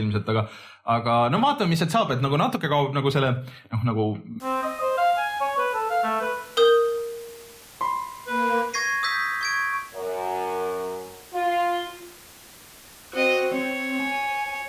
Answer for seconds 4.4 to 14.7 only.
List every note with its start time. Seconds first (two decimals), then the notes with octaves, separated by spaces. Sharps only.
4.43 C4
4.62 D#5
4.81 C5
4.97 F5
5.17 G#5
5.41 C#5
5.57 B4
5.74 A4
5.90 F5
6.03 A3
6.21 B4
6.57 A#4 D#6 G6
7.81 B5 C6
8.27 A#3 B4
8.74 C#6 G#6 A#6 C7 D#7
9.03 D#6 E6 G6 B6
9.41 C#6 G#6 D7
9.95 F#2
11.34 F4
13.13 C4 F#4 D#5
13.52 C4 C#5
13.99 G#5